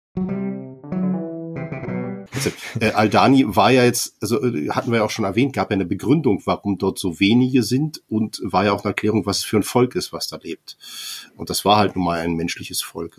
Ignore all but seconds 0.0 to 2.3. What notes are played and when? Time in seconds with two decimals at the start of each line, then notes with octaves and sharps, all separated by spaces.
0.17 F#3
0.29 C3 G3
0.83 D3
0.92 E3 F#3
1.03 D3
1.13 E3
1.56 C3
1.72 C3
1.83 A2
1.87 B2 F#3
2.04 G3